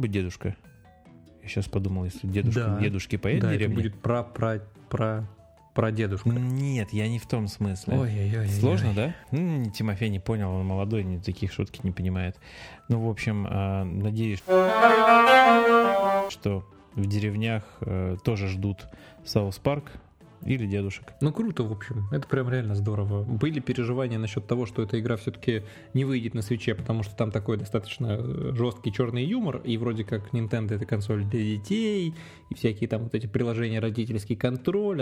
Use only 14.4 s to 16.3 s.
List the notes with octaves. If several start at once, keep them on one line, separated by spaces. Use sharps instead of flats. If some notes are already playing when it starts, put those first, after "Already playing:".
F#3
A3
A#3
A3
A#3
C4
A#3
A#3
G3
G3